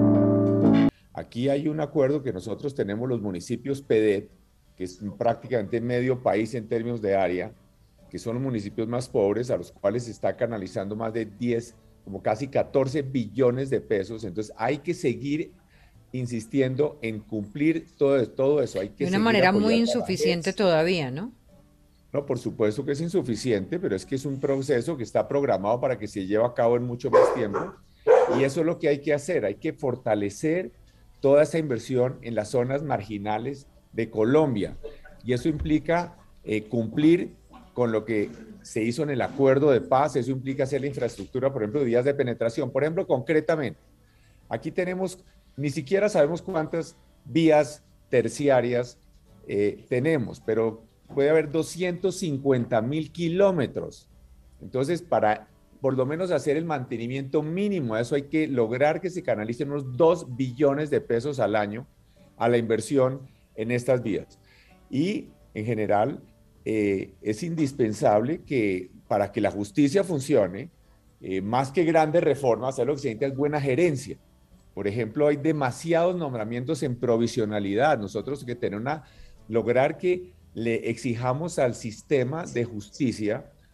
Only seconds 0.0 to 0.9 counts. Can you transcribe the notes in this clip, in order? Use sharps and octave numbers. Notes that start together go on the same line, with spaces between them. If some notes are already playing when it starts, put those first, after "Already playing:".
Already playing: A2 G3 D4 D5
D5
E3 A3 C#4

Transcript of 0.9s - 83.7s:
Aquí hay un acuerdo que nosotros tenemos los municipios PEDET, que es prácticamente medio país en términos de área, que son los municipios más pobres, a los cuales se está canalizando más de 10, como casi 14 billones de pesos. Entonces hay que seguir insistiendo en cumplir todo, todo eso. Hay que de una manera muy insuficiente todavía, ¿no? No, por supuesto que es insuficiente, pero es que es un proceso que está programado para que se lleve a cabo en mucho más tiempo. Y eso es lo que hay que hacer, hay que fortalecer toda esa inversión en las zonas marginales de Colombia. Y eso implica eh, cumplir con lo que se hizo en el acuerdo de paz, eso implica hacer la infraestructura, por ejemplo, de vías de penetración. Por ejemplo, concretamente, aquí tenemos ni siquiera sabemos cuántas vías terciarias eh, tenemos, pero puede haber 250 mil kilómetros. Entonces, para por lo menos hacer el mantenimiento mínimo, eso hay que lograr que se canalicen unos 2 billones de pesos al año a la inversión en estas vías. Y en general, eh, es indispensable que para que la justicia funcione, eh, más que grandes reformas, lo que es buena gerencia. Por ejemplo, hay demasiados nombramientos en provisionalidad. Nosotros que tener una, lograr que le exijamos al sistema de justicia